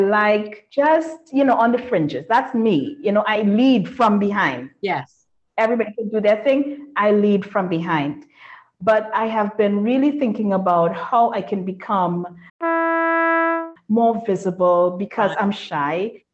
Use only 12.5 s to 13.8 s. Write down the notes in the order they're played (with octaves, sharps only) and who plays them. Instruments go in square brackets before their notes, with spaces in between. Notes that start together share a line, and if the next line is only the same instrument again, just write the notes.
[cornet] E4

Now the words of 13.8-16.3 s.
more visible because I'm shy.